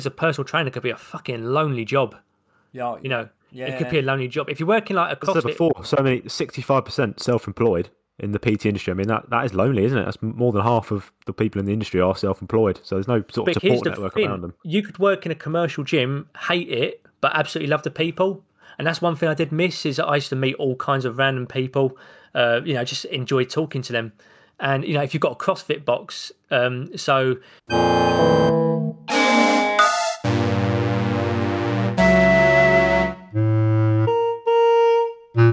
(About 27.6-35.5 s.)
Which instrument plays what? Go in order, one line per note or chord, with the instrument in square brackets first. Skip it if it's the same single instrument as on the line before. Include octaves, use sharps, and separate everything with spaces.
[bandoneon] F2 A#2 G6 [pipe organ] G#5
[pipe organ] D#3 A3 [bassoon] E3
[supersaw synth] A#3 C4 D4 [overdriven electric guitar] D#5 G#5
[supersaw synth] E5 F5 A5 [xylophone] D#6 F#6
[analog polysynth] G2 A#2
[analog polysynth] C#2 F#3 [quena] E5
[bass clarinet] A2
A#4
A#4
A#2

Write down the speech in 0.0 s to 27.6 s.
as a personal trainer could be a fucking lonely job. yeah, You know, Yeah. it could be a lonely job if you're working like a I said CrossFit. before, so many, sixty-five percent self-employed. In the PT industry. I mean, that, that is lonely, isn't it? That's more than half of the people in the industry are self-employed, so there's no sort of But support network thing: around them. you could work in a commercial gym, hate it, but absolutely love the people. And that's one thing I did miss is that I used to meet all kinds of random people. Uh, you know, just enjoy talking to them. And you know, if you've got a CrossFit box, um, so